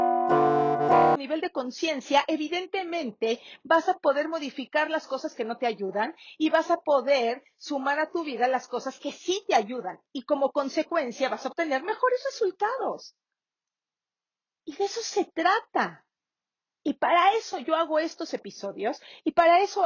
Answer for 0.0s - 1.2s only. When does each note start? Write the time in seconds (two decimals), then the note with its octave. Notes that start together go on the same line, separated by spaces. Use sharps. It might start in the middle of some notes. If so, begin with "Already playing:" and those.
Already playing: B3 F4 B4 D5
0.29 D3 B3 F4 B4 D5
0.78 D3
0.88 D#3 B3 F4 B4 D5